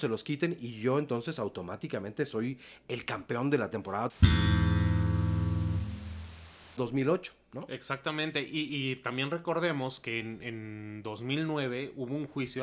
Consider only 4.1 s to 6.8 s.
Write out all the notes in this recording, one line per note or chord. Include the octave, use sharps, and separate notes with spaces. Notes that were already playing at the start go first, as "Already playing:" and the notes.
E2 G#2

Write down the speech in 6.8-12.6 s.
2008, ¿no? Exactamente, y, también recordemos que en, 2009 hubo un juicio